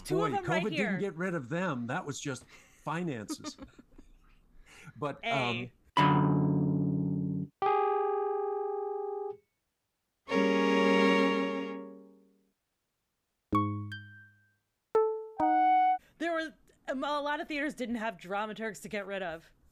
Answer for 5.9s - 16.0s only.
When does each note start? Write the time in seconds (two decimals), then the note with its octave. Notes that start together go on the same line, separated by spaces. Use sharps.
5.97 F#2 D3 B5
7.62 G4 G#4
10.28 G3 A#3 C#4 G#4 A#4 C#5
13.53 G#2 C#6
13.92 G6
14.95 A4
15.40 D#4 F#5